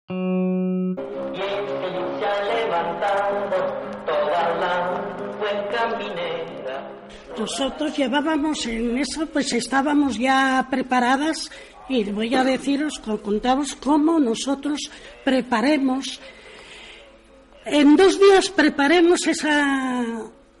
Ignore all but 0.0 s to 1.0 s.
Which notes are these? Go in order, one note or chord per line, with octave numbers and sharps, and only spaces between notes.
F#3